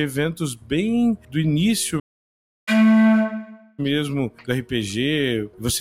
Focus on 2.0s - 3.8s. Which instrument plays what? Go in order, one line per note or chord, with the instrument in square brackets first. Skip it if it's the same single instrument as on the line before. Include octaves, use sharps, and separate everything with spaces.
[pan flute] A3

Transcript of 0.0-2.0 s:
eventos bem do início